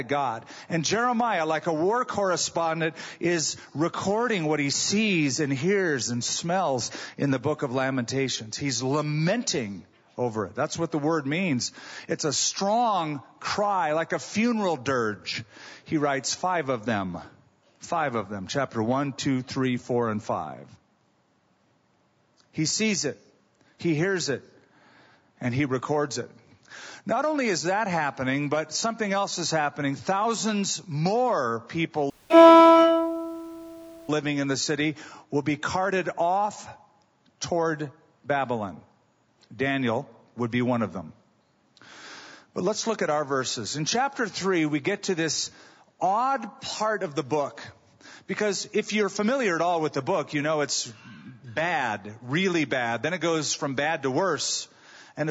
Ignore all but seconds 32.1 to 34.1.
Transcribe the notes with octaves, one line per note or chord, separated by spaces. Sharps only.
E4